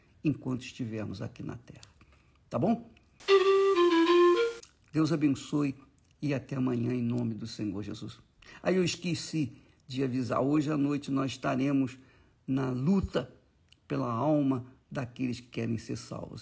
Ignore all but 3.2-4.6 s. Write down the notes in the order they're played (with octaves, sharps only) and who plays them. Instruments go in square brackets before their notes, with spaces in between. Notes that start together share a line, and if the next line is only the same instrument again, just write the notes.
[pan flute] G4
F#4
G4
F4
E4
F4
A#4